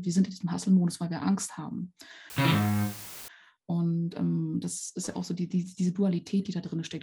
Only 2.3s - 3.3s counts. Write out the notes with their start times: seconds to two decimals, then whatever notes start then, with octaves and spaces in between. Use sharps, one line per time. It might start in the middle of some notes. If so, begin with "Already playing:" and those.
2.38 C#3
2.45 E3
2.52 G#2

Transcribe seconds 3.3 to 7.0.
Und ähm, das ist ja auch so die, die, diese Dualität, die da drin steckt.